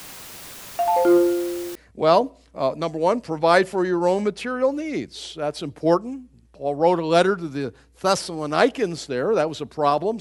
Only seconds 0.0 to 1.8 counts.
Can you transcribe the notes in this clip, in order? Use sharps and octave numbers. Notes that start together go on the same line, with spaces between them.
F5
A5
C5
F4